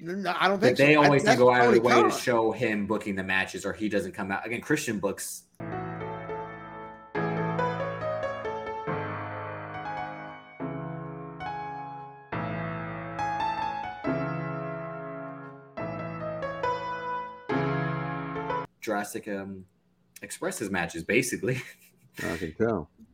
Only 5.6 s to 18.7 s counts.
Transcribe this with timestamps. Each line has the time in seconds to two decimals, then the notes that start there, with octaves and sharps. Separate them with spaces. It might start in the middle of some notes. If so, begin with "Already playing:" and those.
Already playing: B1 A2 E3
5.72 F#4
6.00 A4
6.29 A4
7.15 A1 A2 E3 G#4
7.37 A4
7.59 B4
7.80 C#5
8.01 D#5
8.23 C#5
8.45 A4
8.66 A4
8.87 G#1 G#2 D#3 A4
9.74 F#5
9.85 G#5
9.97 F#5
10.60 C#2 C#3 E3
11.40 F#5
11.46 G#5
12.32 B1 A2 E3
13.19 G#5
13.40 A5
13.58 A5
13.62 G#5
13.83 F#5
14.04 C#2 C#3 E3 E5
15.77 B1 A2 E3 E5
15.99 E5
16.20 D#5
16.42 C#5
16.63 B4
17.49 C#2 C#3 E3 G#4
18.35 A4
18.50 B4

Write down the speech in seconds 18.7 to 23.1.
Jurassic um, Express his matches basically. I can tell.